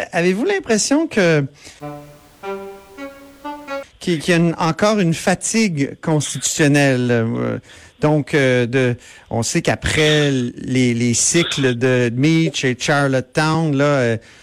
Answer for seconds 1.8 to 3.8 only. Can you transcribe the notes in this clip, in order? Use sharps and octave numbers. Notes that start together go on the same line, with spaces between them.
D3
G3
C#4
D4
C#4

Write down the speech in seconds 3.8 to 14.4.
qu'il y a encore une fatigue constitutionnelle? euh, donc, euh, de, on sait qu'après les, les cycles de Meach et Charlottetown, là, euh,